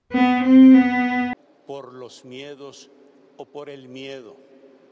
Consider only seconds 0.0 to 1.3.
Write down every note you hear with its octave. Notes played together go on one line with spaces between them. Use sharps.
B3
C4
B3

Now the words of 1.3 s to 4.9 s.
por los miedos o por el miedo.